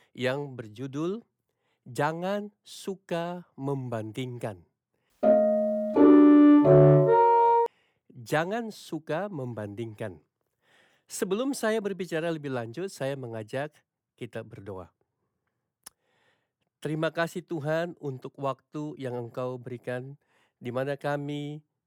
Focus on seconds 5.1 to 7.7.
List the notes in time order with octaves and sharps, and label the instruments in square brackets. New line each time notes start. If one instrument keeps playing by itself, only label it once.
[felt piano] A3 D#5 F5
[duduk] D4 [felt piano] F#4 G4 A4
[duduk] D3 [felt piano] F#4 C#5 E5
[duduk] A#4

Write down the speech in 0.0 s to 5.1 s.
yang berjudul Jangan Suka Membandingkan.